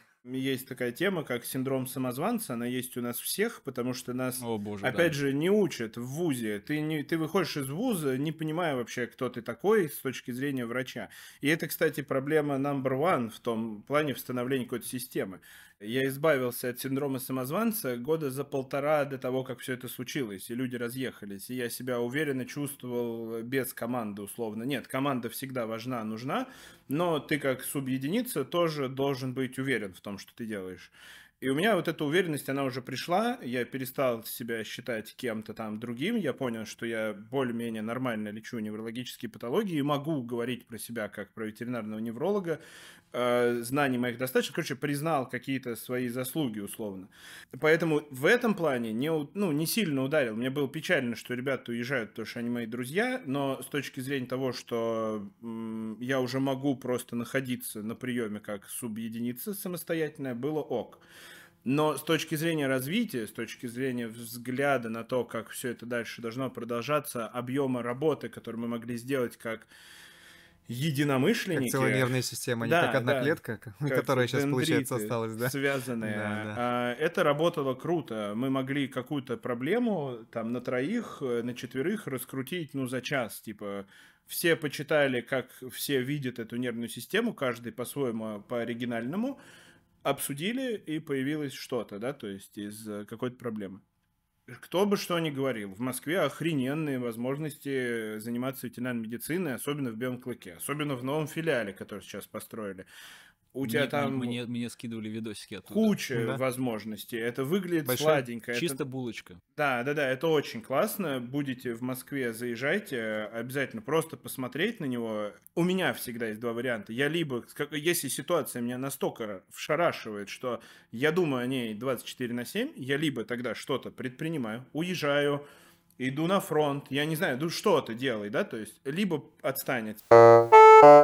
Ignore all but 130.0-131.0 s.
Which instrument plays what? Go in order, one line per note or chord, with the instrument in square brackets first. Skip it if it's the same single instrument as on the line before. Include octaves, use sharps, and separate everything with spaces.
[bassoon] A#2
A4
D3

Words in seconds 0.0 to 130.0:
Есть такая тема, как синдром самозванца, она есть у нас всех, потому что нас, О, боже, опять да. же, не учат в ВУЗе. Ты, не, ты выходишь из ВУЗа, не понимая вообще, кто ты такой с точки зрения врача. И это, кстати, проблема number one в том плане становления какой-то системы. Я избавился от синдрома самозванца года за полтора до того, как все это случилось, и люди разъехались. И я себя уверенно чувствовал без команды, условно. Нет, команда всегда важна, нужна, но ты как субъединица тоже должен быть уверен в том, что ты делаешь. И у меня вот эта уверенность, она уже пришла, я перестал себя считать кем-то там другим, я понял, что я более-менее нормально лечу неврологические патологии и могу говорить про себя как про ветеринарного невролога, э, знаний моих достаточно, короче, признал какие-то свои заслуги условно. Поэтому в этом плане не, ну, не сильно ударил. Мне было печально, что ребята уезжают, потому что они мои друзья, но с точки зрения того, что я уже могу просто находиться на приеме как субъединица самостоятельная, было ок. Но с точки зрения развития, с точки зрения взгляда на то, как все это дальше должно продолжаться, объема работы, которую мы могли сделать как единомышленники. Как целая нервная система, да, не как одна да, клетка, как которая сейчас, получается, осталась, да? Связанная. Да, да. А, это работало круто. Мы могли какую-то проблему там на троих, на четверых раскрутить, ну, за час. Типа, все почитали, как все видят эту нервную систему, каждый по-своему, по-оригинальному обсудили, и появилось что-то, да, то есть из э, какой-то проблемы. Кто бы что ни говорил, в Москве охрененные возможности заниматься ветеринарной медициной, особенно в Белом Клыке, особенно в новом филиале, который сейчас построили. У тебя там мне, мне скидывали видосики оттуда. Куча да? возможностей. Это выглядит Большая, сладенько. Чисто это... булочка. Да, да, да, это очень классно. Будете в Москве, заезжайте, обязательно просто посмотреть на него. У меня всегда есть два варианта. Я либо, если ситуация меня настолько вшарашивает, что я думаю о ней 24 на 7, я либо тогда что-то предпринимаю, уезжаю, иду на фронт, я не знаю, ну что-то делай, да, то есть либо отстань от